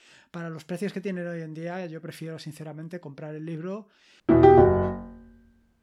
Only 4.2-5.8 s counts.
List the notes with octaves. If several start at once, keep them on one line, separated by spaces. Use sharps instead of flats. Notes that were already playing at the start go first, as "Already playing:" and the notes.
E2 B2 E4
G4
F#1 F#4